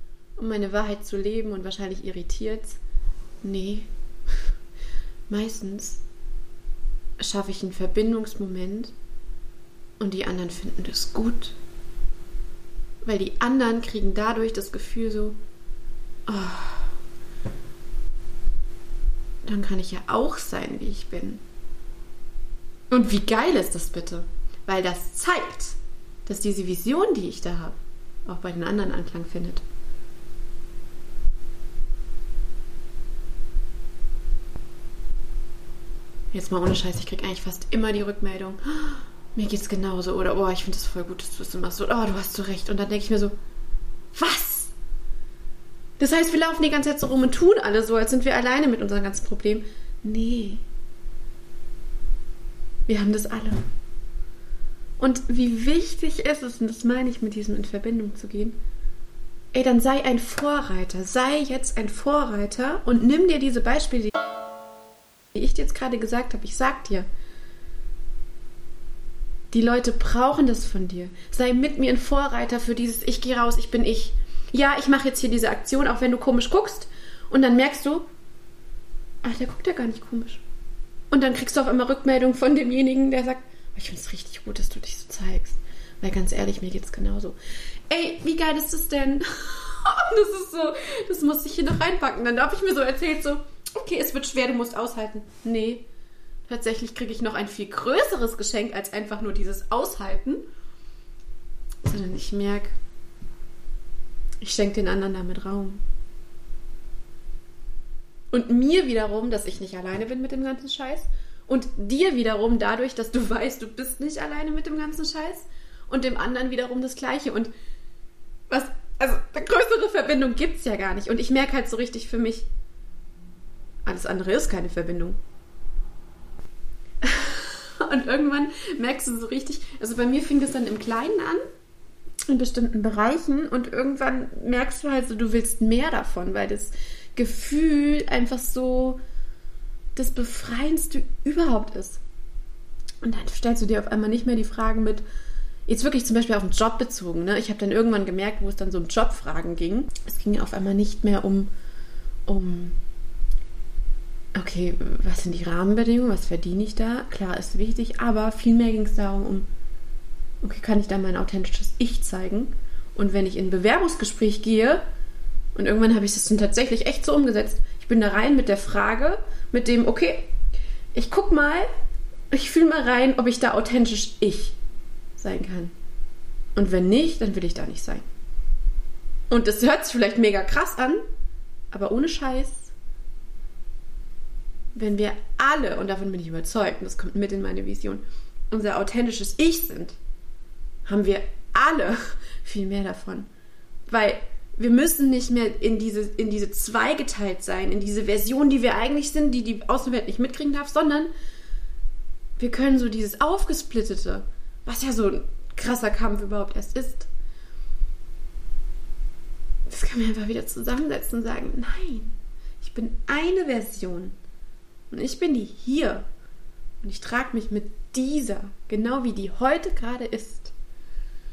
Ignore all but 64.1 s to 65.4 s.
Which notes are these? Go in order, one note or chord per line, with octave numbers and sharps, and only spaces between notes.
A3 C#5 E5 F5